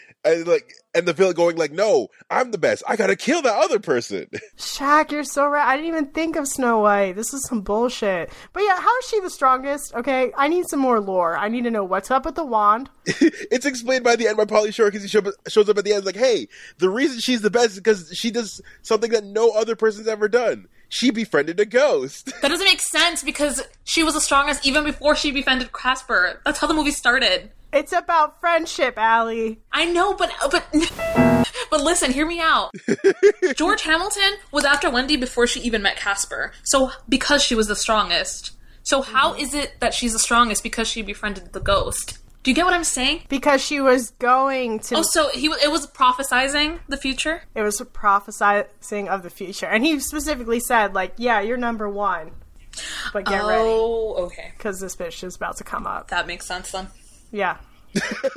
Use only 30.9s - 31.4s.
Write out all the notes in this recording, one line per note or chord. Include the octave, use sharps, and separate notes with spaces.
E5
E2 B2 A#3 E5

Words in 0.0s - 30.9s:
and like, and the villain going like, no, I'm the best. I gotta kill that other person. Shak, you're so right. I didn't even think of Snow White. This is some bullshit. But yeah, how is she the strongest? Okay, I need some more lore. I need to know what's up with the wand. it's explained by the end by Pauly Shore because he show, shows up at the end like, hey, the reason she's the best is because she does something that no other person's ever done. She befriended a ghost. that doesn't make sense because she was the strongest even before she befriended Casper. That's how the movie started. It's about friendship, Ale. I know, but but